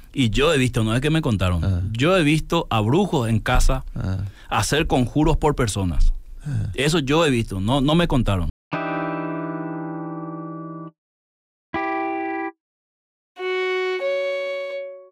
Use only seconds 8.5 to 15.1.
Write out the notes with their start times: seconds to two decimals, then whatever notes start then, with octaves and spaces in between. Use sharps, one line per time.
8.73 E3 D4 D#4 G4 E5
11.74 E4 G4
13.39 F#4
14.02 C#5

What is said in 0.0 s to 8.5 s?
Y yo he visto, no es que me contaron, Ah. yo he visto a brujos en casa ah, hacer conjuros por personas. ah, Eso yo he visto, no, no me contaron.